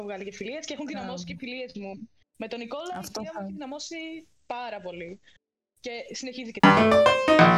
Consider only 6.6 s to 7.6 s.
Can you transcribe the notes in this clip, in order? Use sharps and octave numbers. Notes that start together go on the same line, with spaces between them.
G2
A3
D5
C5
D#4
A#1